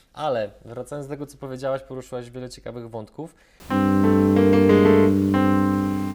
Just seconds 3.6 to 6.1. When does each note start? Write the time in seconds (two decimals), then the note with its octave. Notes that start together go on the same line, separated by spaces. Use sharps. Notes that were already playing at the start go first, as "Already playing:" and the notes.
3.70 G2 C4
4.04 A3
4.36 A#3
4.53 A#3
4.69 G#3
4.85 A3
5.34 C4